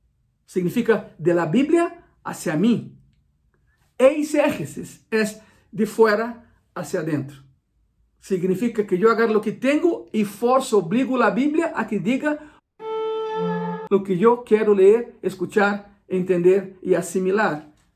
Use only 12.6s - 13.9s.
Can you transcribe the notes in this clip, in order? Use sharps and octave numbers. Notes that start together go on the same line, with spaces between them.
A4
F3